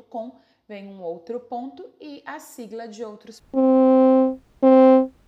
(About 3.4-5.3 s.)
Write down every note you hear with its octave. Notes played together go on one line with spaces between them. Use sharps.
C4
C4